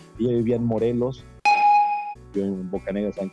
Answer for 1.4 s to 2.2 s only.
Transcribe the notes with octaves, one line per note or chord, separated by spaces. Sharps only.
G#5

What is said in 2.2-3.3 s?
yo en Bocanegra